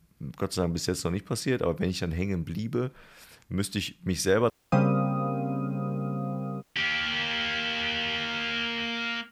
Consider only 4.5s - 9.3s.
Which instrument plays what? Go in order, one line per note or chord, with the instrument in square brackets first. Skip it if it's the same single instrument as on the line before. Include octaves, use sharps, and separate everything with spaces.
[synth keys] C#3 G3 A#3 C4 F5 D#6
[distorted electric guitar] A#3 G4